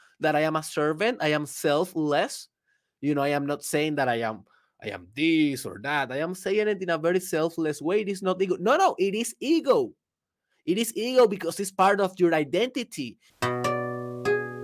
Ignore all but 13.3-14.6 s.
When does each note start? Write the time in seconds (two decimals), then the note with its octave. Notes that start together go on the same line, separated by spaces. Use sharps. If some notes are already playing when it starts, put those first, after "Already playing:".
13.42 B2
13.64 D5
14.25 G#4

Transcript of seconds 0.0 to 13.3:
that I am a servant, I am selfless. You know, I am not saying that I am I am this or that. I am saying it in a very selfless way. It is not ego. No, no, it is ego. It is ego because it's part of your identity.